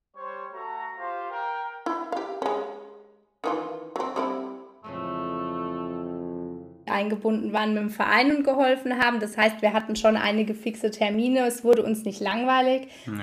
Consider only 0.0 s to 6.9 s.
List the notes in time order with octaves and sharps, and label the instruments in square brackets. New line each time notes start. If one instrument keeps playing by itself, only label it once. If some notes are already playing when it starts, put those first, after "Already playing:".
[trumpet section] G3 C5 C#5
A3 F#4 A4 A#5
F4 G4 C5 F5
A#4 G5
[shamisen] E4
G4 F5
G#3 C#4
D#3 E3 F4
F#3 C4
G3 C4 E4
[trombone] F2 [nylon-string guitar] C#3 E3 G#3 [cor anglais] A3